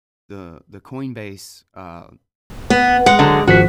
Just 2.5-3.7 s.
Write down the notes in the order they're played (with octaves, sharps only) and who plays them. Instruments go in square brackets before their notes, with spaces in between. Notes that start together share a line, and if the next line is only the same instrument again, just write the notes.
[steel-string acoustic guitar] B3
[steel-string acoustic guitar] G#3 [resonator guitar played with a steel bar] F#5
[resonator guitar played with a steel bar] D3 F#3
[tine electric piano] G#1 F3 B6 [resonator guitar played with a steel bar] F#4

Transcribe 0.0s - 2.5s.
the, the Coinbase uh,